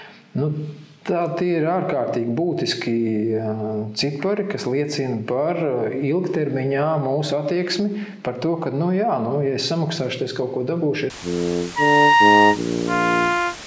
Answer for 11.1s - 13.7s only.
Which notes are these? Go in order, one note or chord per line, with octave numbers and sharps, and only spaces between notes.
F2
D3 A#5
G#2
A#1
F4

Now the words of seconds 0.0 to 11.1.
Nu, Tā tie ir ārkārtīgi būtiski cipari, kas liecina par ilgtermiņā mūsu attieksmi. Par to, ka, nu, jā, nu, ja es samaksāšu, tad es kaut ko dabūšu,